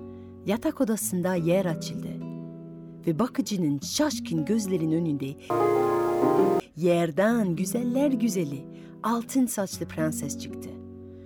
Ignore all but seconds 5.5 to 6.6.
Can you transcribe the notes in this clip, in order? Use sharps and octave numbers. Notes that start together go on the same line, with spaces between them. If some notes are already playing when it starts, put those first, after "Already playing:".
Already playing: A#2 D3 D#4 F4
G#4
C4
F4
G#4
C3 D#3 C4
D#3 F3 G3